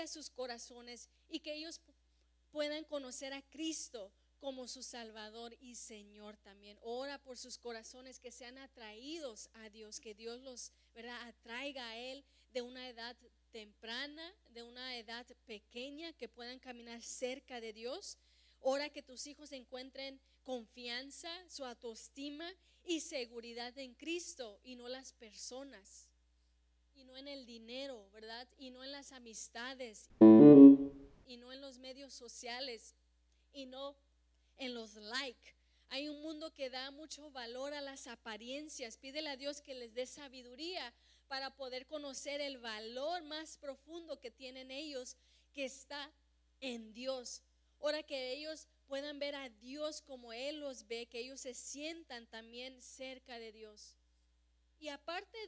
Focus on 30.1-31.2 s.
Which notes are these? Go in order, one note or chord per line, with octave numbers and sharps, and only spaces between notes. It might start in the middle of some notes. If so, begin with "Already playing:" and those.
A2
D3
C#3